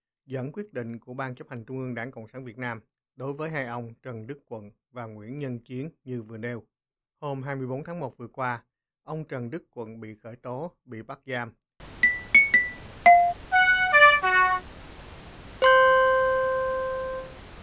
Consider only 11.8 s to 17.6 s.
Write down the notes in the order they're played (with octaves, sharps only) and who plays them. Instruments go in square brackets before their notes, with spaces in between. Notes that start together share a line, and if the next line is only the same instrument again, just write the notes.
[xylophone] B6
C#7
B6
F5
[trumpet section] F#5
D5
F#4
[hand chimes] C5 C6 G6